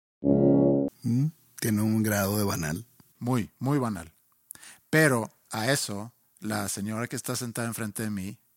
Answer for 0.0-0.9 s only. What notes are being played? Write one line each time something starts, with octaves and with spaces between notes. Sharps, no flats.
C#2 A#2 F3 C#4